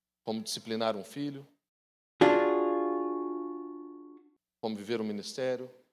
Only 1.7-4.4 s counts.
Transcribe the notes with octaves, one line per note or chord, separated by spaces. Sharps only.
D4 F4 F#4 G#4